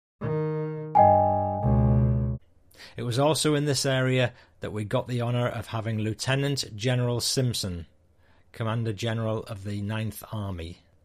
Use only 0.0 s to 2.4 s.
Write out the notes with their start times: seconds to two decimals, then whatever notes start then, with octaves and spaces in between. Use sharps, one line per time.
0.21 D#3
0.95 G2 D#5 G5 G#5
1.62 C#2 B2